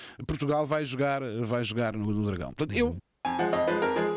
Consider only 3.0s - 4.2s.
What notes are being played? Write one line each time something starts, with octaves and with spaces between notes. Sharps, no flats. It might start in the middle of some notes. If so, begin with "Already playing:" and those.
F2 G#5
F3 G#3 F#5
F2 D#5
F3 G#3 B4
F2 A#4
F3 G#3 G#4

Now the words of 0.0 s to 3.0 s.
Portugal vai jogar, vai jogar no, no Dragão. Portanto, eu uhum.